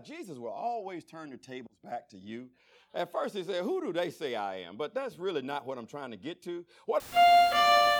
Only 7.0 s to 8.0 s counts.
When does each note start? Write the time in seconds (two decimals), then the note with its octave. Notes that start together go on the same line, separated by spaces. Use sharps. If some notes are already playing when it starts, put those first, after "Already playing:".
7.14 F5
7.53 D5